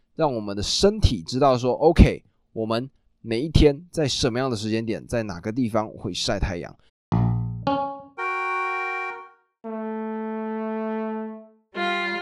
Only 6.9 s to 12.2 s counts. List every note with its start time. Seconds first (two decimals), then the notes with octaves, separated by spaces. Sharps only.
7.12 A#1
7.67 C#4
8.18 F#4 A#4 G5
9.65 A3
11.72 G3 F4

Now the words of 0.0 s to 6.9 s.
让我们的身体知道说，OK，我们每一天在什么样的时间点，在哪个地方会晒太阳。